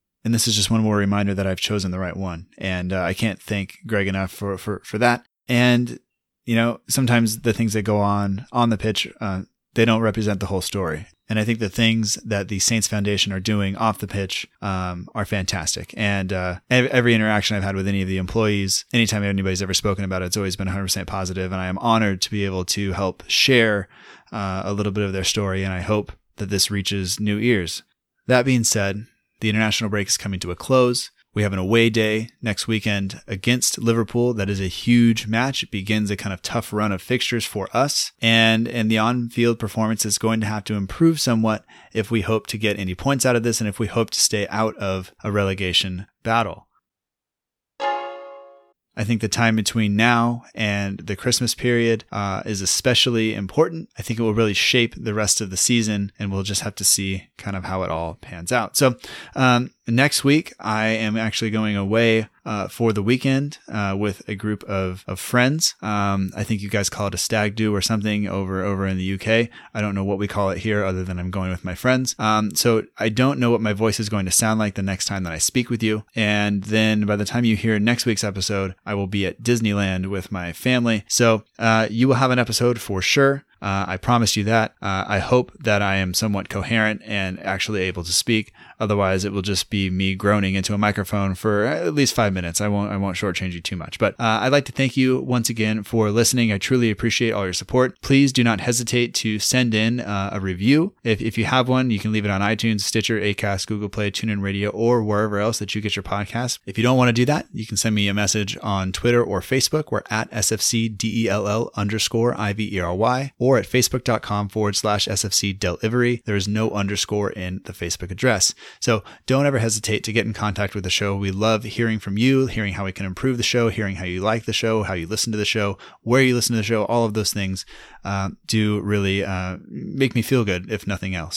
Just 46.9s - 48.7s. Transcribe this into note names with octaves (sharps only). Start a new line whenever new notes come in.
F4 G#4 C#5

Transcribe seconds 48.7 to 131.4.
I think the time between now and the Christmas period uh, is especially important. I think it will really shape the rest of the season, and we'll just have to see kind of how it all pans out. So, um, next week, I am actually going away uh, for the weekend uh, with a group of, of friends. Um, I think you guys call it a stag do or something over over in the UK. I don't know what we call it here, other than I'm going with my friends. Um, so I don't know what my voice is going to sound like the next time that I speak with you. And then by the time you hear next week's episode, I will be at Disneyland with my family. So uh, you will have an episode for sure. Uh, I promise you that. Uh, I hope that I am somewhat coherent and actually able to speak. Otherwise, it will just be me groaning into a microphone for at least five minutes. I won't, I won't shortchange you too much. But uh, I'd like to thank you once again for listening. I truly appreciate all your support. Please do not hesitate to send in uh, a review. If, if you have one, you can leave it on iTunes, Stitcher, Acast, Google Play, TuneIn Radio, or wherever else that you get your podcast. If you don't want to do that, you can send me a message on Twitter or Facebook. We're at SFCDELL underscore IVERY or at facebook.com forward slash SFC delivery. There is no underscore in the Facebook address. So don't ever hesitate to get in contact with the show. We love hearing from you, hearing how we can improve the show, hearing how you like the show, how you listen to the show, where you listen to the show. All of those things uh, do really uh, make me feel good, if nothing else.